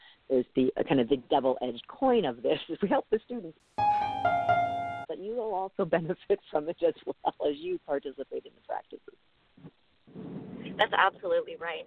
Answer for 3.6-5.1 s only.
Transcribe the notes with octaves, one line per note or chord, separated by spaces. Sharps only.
G#5
G5
F5
F5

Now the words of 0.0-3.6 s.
there's the uh, kind of the double-edged coin of this is we help the students,